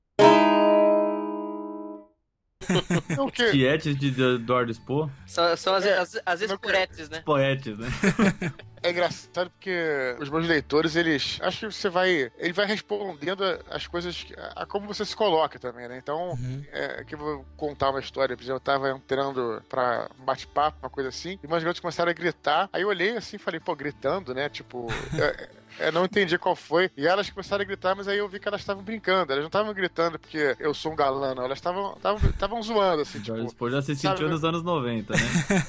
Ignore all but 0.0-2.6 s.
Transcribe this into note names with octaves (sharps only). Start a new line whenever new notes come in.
G#3 D#4 E4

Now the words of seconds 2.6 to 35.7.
o quê? tietes de Eduardo Expo, São, são as, É, as, as espuretes, né? poetes, né? É engraçado porque os meus leitores, eles. Acho que você vai. Ele vai respondendo as coisas. que- A, como você se coloca também, né? Então, é, que eu vou contar uma história. Por exemplo, eu tava entrando pra um bate-papo, uma coisa assim, e umas garotas começaram a gritar. Aí eu olhei assim e falei, pô, gritando, né? Tipo. é, eu não entendi qual foi. E elas começaram a gritar, mas aí eu vi que elas estavam brincando. Elas não estavam gritando porque eu sou um galã, não. Elas estavam zoando, assim, tipo. Expo já se sabe- sentiu nos anos 90, né?